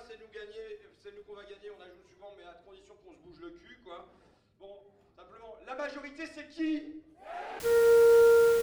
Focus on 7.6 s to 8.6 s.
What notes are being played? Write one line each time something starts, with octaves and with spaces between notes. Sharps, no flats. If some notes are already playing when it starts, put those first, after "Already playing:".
A#4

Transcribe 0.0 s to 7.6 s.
c'est nous gagner, c'est nous qu'on va gagner. On a joué souvent, mais à condition qu'on se bouge le cul, quoi. Bon, simplement, la majorité, c'est qui?